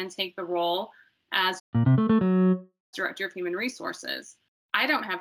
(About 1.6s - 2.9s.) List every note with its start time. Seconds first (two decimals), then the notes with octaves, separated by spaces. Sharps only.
1.75 A#2
1.86 C3
1.98 A3
2.09 A3
2.21 F#3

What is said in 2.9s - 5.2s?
director of human resources. I don't have